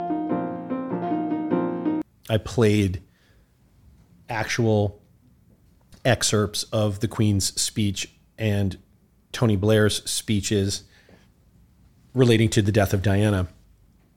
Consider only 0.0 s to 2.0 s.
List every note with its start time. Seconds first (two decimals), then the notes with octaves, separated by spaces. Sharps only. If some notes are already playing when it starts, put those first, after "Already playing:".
Already playing: F3 F4
0.10 D#4
0.29 A#2 F3 C4
0.70 C4
0.90 A#2 F3
1.02 F4
1.11 D#4
1.31 D#4
1.50 A#2 F3 C4
1.85 D#4